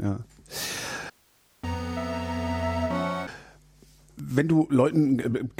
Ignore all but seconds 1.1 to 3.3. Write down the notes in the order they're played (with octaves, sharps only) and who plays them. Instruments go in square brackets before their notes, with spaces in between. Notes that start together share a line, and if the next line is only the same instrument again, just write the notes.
[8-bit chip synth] F2 B3 A#5
[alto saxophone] E5
[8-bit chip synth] F3 F#5 [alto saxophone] C#4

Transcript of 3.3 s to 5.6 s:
Wenn du Leuten äh,